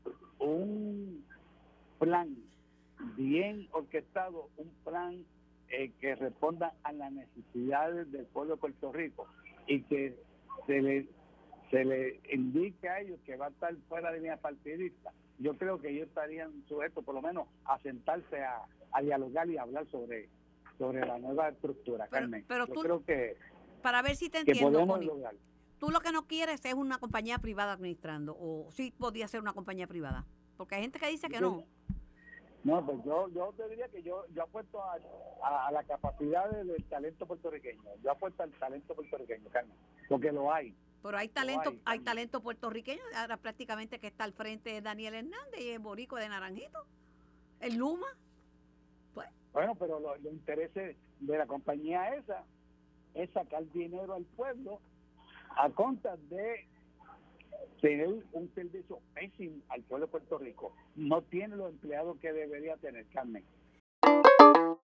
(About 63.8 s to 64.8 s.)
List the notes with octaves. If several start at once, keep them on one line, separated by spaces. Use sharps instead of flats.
E3 D4
C5 C#5
D4 G#4 D5
E3